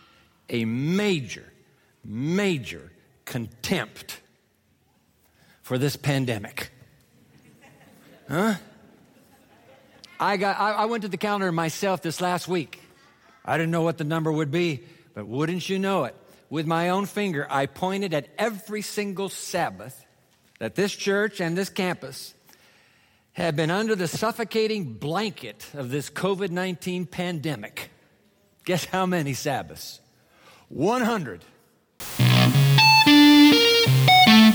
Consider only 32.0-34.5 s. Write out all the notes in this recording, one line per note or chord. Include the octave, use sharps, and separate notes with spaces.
B1
C#3
A5
D4
A#4
C3
F#5
A3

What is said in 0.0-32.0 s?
a major, major contempt for this pandemic. Huh? I got I, I, went to the calendar myself this last week. I didn't know what the number would be, but wouldn't you know it? With my own finger, I pointed at every single Sabbath that this church and this campus have been under the suffocating blanket of this COVID 19 pandemic. Guess how many Sabbaths? 100.